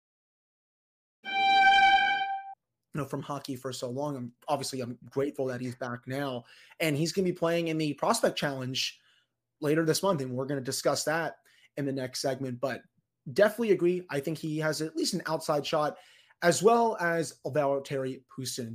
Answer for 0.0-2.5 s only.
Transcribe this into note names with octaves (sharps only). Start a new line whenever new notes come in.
G5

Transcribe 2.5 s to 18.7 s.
you know, from hockey for so long. I'm obviously I'm grateful that he's back now. And he's gonna be playing in the prospect challenge later this month. And we're gonna discuss that in the next segment. But definitely agree. I think he has at least an outside shot, as well as Valtteri Puustinen.